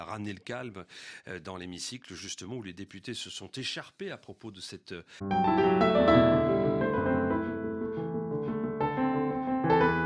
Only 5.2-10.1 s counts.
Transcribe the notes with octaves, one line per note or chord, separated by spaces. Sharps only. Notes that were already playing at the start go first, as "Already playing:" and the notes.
Already playing: G2
F#3 G5
E4 A5
G4 G5
F#3
A3 E5
E2 D5
E4 E5
B2
D3
G3
D3
A3 C5
F#2 B4
C4 C5
A3
E4 B4
A3
A3
A3
E3
A3
D3
A3
A3
D3 A4
C4
D3
C4
C4
E3
A4
E2 B4